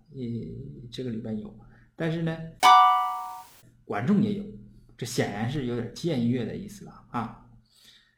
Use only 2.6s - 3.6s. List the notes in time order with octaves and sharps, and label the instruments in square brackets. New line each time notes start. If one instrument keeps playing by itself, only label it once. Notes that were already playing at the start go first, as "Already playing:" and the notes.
[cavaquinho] F#5 A#5 B5 D6